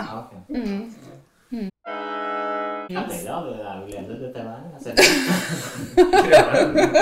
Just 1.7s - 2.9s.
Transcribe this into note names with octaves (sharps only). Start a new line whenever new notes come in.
G#3 D4 D#4 B4 E5 F#5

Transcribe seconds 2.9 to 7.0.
Ja, det er jo ledig, det TV her. Jeg det.